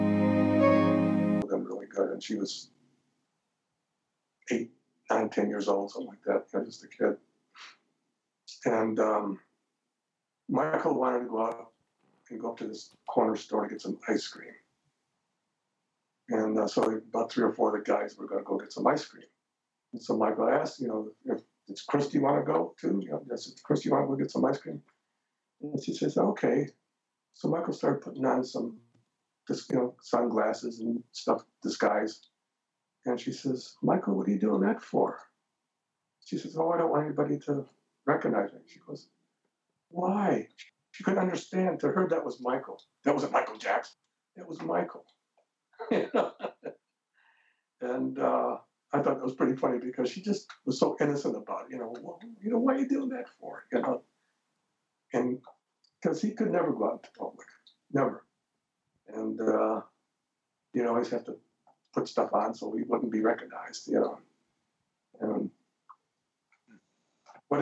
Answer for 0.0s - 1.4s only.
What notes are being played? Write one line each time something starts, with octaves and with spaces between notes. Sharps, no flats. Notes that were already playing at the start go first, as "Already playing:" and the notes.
Already playing: G#2 F3 G#3 C4 D#4
C#5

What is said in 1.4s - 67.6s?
them really good. And she was eight, nine, ten years old, something like that, know, just a kid. And um, Michael wanted to go out and go up to this corner store to get some ice cream. And uh, so about three or four of the guys were going to go get some ice cream. And so Michael asked, you know, if it's Christy want to go too? You know, yes, Christy want to go get some ice cream? And she says, okay. So Michael started putting on some, just, you know, sunglasses and stuff, disguise. And she says, Michael, what are you doing that for? She says, oh, I don't want anybody to recognize me. She goes, why? She couldn't understand. To her, that was Michael. That wasn't Michael Jackson. That was Michael. and uh, I thought that was pretty funny because she just was so innocent about it. You know, well, you know, why are you doing that for? You know, and because he could never go out into public, never, and uh, you know, always have to put stuff on so he wouldn't be recognized. You know, and what